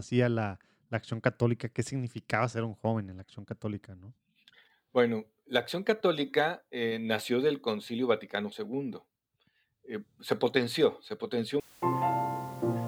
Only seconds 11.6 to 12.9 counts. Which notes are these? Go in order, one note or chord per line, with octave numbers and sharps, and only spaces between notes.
C3 F3 A5 C6
F5 A5
A#2 F3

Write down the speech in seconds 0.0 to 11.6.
hacía la, la acción católica, qué significaba ser un joven en la acción católica, ¿no? Bueno, la acción católica eh, nació del Concilio Vaticano II. Eh, se potenció, se potenció